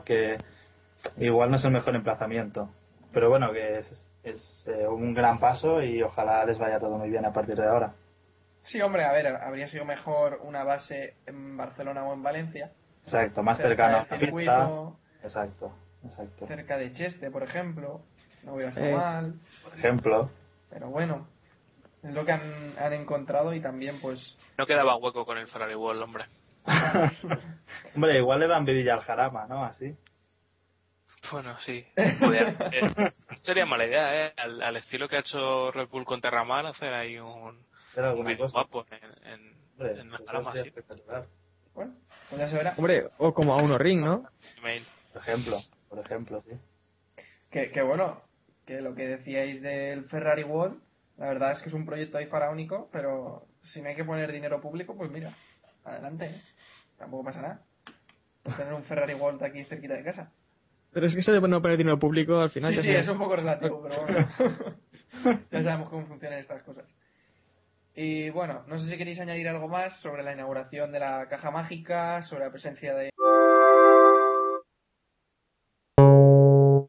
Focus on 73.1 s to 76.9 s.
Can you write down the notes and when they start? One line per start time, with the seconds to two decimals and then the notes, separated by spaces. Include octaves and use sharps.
73.19 E4 G4 C5 D6
75.98 C#3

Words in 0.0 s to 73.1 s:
Que, igual no es el mejor emplazamiento. Pero bueno, que es, es eh, un gran paso y ojalá les vaya todo muy bien a partir de ahora. Sí, hombre, a ver, habría sido mejor una base en Barcelona o en Valencia. Exacto, más cerca cercano a Exacto, exacto. cerca de Cheste, por ejemplo. No hubiera estado Eh. mal. Por ejemplo, Pero bueno, es lo que han, han encontrado y también, pues. No quedaba hueco con el Ferrari World, hombre. hombre, igual le dan vidilla al jarama, ¿no? Así. Bueno, sí. Eh, no sería mala idea, ¿eh? Al, al estilo que ha hecho Red Bull con Terramar, hacer ahí un, un vídeo guapo en, en, Hombre, en jarama, sí. Bueno, pues ya se verá. Hombre, o como a uno ring, ¿no? Email. Por ejemplo, por ejemplo, sí. Que, que bueno, que lo que decíais del Ferrari World, la verdad es que es un proyecto ahí faraónico, pero si no hay que poner dinero público, pues mira, adelante, ¿eh? tampoco pasa nada. Por tener un Ferrari World aquí cerquita de casa. Pero es que eso de no poner dinero público al final. Sí, ya sí, es un poco relativo, pero bueno. ya sabemos cómo funcionan estas cosas. Y bueno, no sé si queréis añadir algo más sobre la inauguración de la caja mágica, sobre la presencia de.